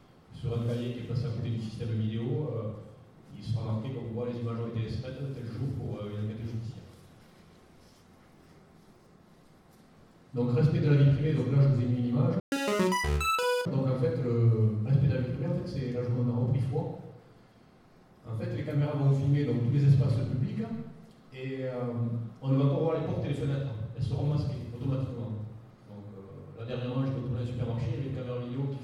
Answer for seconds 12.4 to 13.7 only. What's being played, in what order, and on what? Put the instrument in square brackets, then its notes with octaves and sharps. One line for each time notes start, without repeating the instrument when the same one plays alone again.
[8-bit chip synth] C#4
G#3
F#3
B5
D2
E6
B4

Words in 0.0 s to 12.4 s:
sur un cahier qui est placé à côté du système vidéo, euh, il sera marqué qu'on voit les images ont été extraites tel jour pour euh, une enquête judiciaire. Donc respect de la vie privée, donc là je vous ai mis une image.